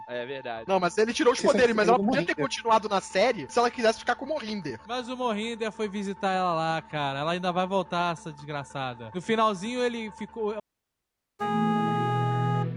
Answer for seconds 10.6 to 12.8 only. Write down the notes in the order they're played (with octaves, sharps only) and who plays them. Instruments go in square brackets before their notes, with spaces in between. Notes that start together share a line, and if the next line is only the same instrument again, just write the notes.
[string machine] B2 E3 [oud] A3 A#3 E4 [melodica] G#4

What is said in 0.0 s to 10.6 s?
É verdade. Não, mas ele tirou os Vocês poderes, mas ela podia ter continuado na série se ela quisesse ficar com o Morrinder. Mas o Morrinder foi visitar ela lá, cara. Ela ainda vai voltar, essa desgraçada. No finalzinho, ele ficou.